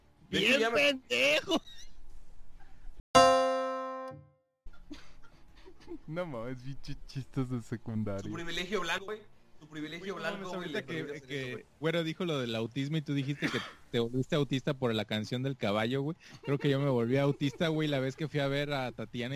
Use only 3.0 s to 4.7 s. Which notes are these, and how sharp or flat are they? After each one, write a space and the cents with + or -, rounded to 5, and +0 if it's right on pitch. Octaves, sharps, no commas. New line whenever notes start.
C4 +0 F5 +0